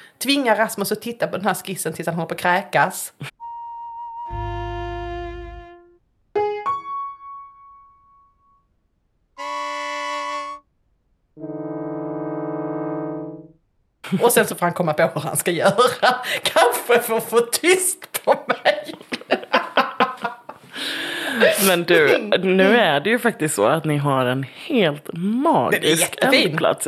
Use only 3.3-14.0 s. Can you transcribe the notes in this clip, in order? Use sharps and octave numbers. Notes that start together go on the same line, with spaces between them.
A#5
G#1 D2 F4
G#4
C#6
D4 B5 C#6
D3 E3 D#4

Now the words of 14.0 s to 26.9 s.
Och sen så får han komma på hur han ska göra. Kanske för att få tyst på mig. Men du, nu är det ju faktiskt så att ni har en helt magisk eldplats